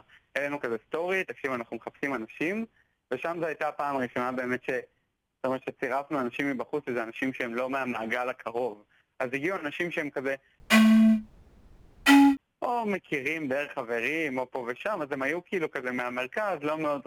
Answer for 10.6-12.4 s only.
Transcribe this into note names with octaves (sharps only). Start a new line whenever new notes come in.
A3
C#4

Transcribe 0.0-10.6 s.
העלינו כזה סטורי, תקשיב, אנחנו מחפשים אנשים, ושם זו הייתה הפעם הראשונה באמת ש... זאת אומרת שצירפנו אנשים מבחוץ, וזה אנשים שהם לא מהמעגל הקרוב. אז הגיעו אנשים שהם כזה,